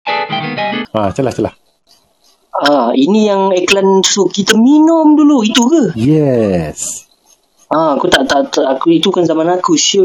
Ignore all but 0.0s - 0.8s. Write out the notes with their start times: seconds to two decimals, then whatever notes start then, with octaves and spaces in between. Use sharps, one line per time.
0.07 G#4 A4 B4 D5 G#5 A5
0.29 B1 D#3 G#3 A#3 E4 G5
0.40 D#3 G#3 A#3 B3
0.56 C2 G3 D#5 G#5
0.72 A3 B3 D4 G#4 A4